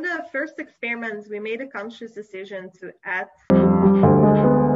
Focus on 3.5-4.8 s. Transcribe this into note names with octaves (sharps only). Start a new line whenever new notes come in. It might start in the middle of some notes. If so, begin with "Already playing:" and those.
Already playing: F2 G3
G3
G3
D2
G#3
B3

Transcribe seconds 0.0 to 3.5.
the first experiment, we made a conscious decision to add